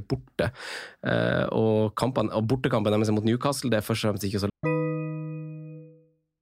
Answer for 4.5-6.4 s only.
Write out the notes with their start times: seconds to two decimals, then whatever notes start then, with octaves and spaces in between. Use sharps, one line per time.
4.63 D#3 D#4 B4 D#7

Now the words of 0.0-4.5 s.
borte. Og, kampene, og bortekampen deres er mot Newcastle, det er først og fremst ikke så